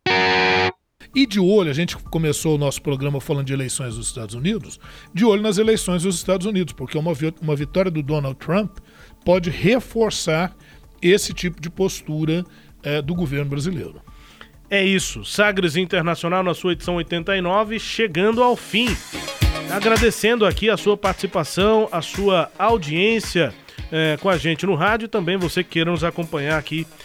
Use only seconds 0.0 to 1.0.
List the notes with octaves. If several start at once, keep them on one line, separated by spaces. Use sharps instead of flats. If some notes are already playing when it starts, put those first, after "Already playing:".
F#4 A#4